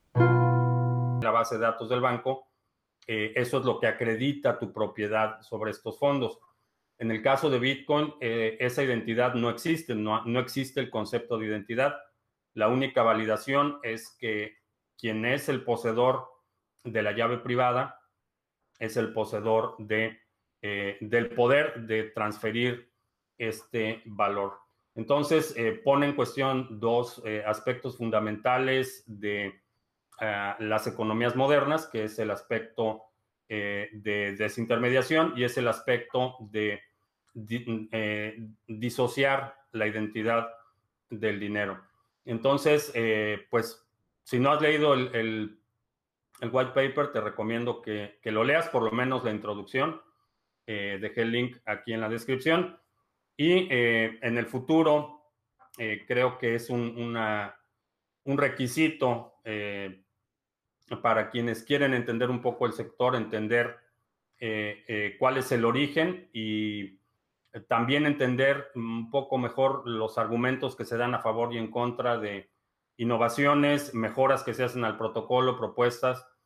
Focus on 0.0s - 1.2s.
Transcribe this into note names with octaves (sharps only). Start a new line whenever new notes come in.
B2 B3 F4